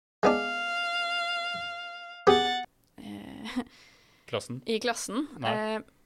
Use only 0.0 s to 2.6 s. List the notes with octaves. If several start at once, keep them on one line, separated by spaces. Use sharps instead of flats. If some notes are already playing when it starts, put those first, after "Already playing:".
G#3 B3 D4 F5
B3 G4 G#4 F#5 A6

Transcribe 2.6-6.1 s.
eh, Klassen? i klassen, eh,